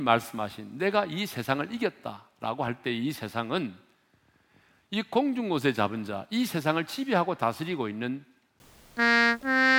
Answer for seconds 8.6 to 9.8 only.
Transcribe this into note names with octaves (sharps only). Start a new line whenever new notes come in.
A#3
C4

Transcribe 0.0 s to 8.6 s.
말씀하신 내가 이 세상을 이겼다라고 할때이 세상은 이 공중 곳에 잡은 자, 이 세상을 지배하고 다스리고 있는